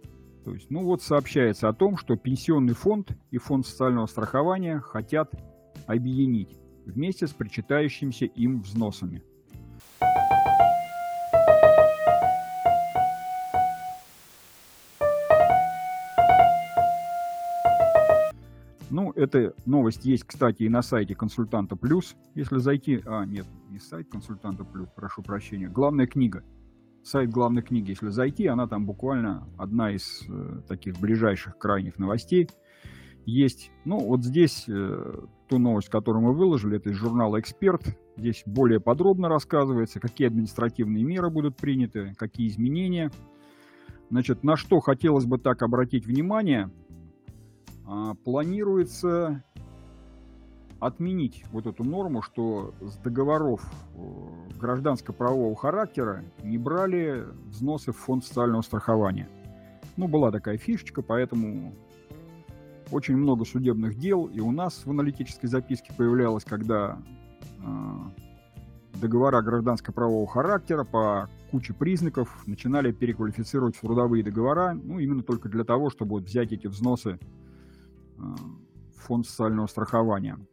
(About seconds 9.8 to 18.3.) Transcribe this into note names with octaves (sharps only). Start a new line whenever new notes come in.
F#5
G5
G5
G5
F5
E5
D#5
D#5
D#5
F5
F#5
F5
F#5
F#5
D5
D#5
F5
F#5
F5
F#5
F5
F5
F5
E5
D#5
D#5